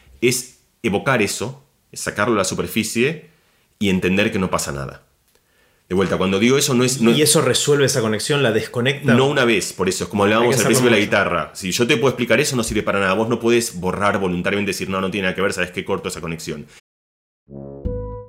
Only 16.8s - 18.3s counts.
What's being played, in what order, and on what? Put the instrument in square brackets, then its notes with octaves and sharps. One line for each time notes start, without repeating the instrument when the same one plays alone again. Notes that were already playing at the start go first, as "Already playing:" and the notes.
[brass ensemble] C#2
[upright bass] G#1 [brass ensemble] B4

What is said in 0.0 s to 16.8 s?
es evocar eso, es sacarlo a la superficie y entender que no pasa nada. De vuelta, cuando digo eso no es... ¿Y eso resuelve esa conexión? ¿La desconecta? No una vez, por eso, es como hablábamos al principio de la guitarra. Si yo te puedo explicar eso, no sirve para nada. Vos no puedes borrar voluntariamente decir, no, no tiene nada que ver, sabes que corto esa conexión.